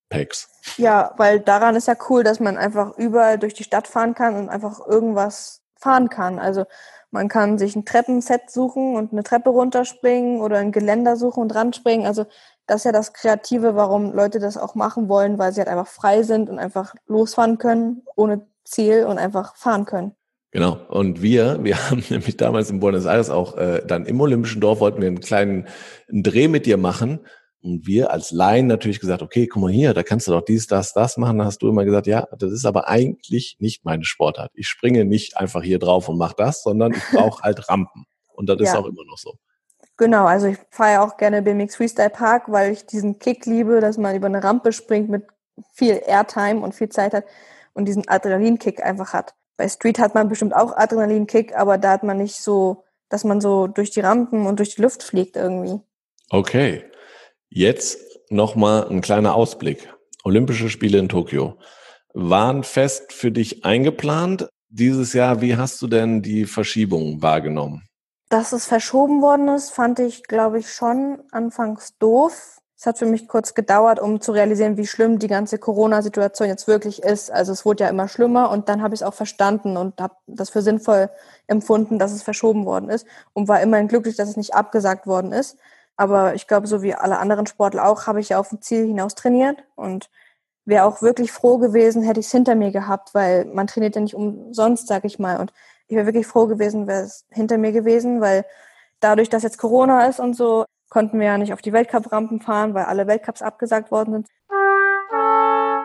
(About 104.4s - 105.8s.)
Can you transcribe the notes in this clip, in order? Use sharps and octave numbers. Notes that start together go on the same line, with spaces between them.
G4
C#4 A4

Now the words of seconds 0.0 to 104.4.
Packs. Ja, weil daran ist ja cool, dass man einfach überall durch die Stadt fahren kann und einfach irgendwas fahren kann. Also man kann sich ein Treppenset suchen und eine Treppe runterspringen oder ein Geländer suchen und ranspringen. Also das ist ja das Kreative, warum Leute das auch machen wollen, weil sie halt einfach frei sind und einfach losfahren können, ohne Ziel und einfach fahren können. Genau. Und wir, wir haben nämlich damals in Buenos Aires auch äh, dann im Olympischen Dorf wollten wir einen kleinen einen Dreh mit dir machen. Und wir als Laien natürlich gesagt, okay, guck mal hier, da kannst du doch dies, das, das machen. Da hast du immer gesagt, ja, das ist aber eigentlich nicht meine Sportart. Ich springe nicht einfach hier drauf und mache das, sondern ich brauche halt Rampen. Und das ja. ist auch immer noch so. Genau, also ich fahre ja auch gerne BMX Freestyle Park, weil ich diesen Kick liebe, dass man über eine Rampe springt mit viel Airtime und viel Zeit hat und diesen Adrenalinkick einfach hat. Bei Street hat man bestimmt auch Adrenalinkick, aber da hat man nicht so, dass man so durch die Rampen und durch die Luft fliegt irgendwie. Okay. Jetzt nochmal ein kleiner Ausblick. Olympische Spiele in Tokio waren fest für dich eingeplant dieses Jahr. Wie hast du denn die Verschiebung wahrgenommen? Dass es verschoben worden ist, fand ich, glaube ich, schon anfangs doof. Es hat für mich kurz gedauert, um zu realisieren, wie schlimm die ganze Corona-Situation jetzt wirklich ist. Also es wurde ja immer schlimmer und dann habe ich es auch verstanden und habe das für sinnvoll empfunden, dass es verschoben worden ist und war immerhin glücklich, dass es nicht abgesagt worden ist. Aber ich glaube, so wie alle anderen Sportler auch, habe ich ja auf ein Ziel hinaus trainiert und wäre auch wirklich froh gewesen, hätte ich es hinter mir gehabt, weil man trainiert ja nicht umsonst, sag ich mal. Und ich wäre wirklich froh gewesen, wäre es hinter mir gewesen, weil dadurch, dass jetzt Corona ist und so, konnten wir ja nicht auf die Weltcup-Rampen fahren, weil alle Weltcups abgesagt worden sind.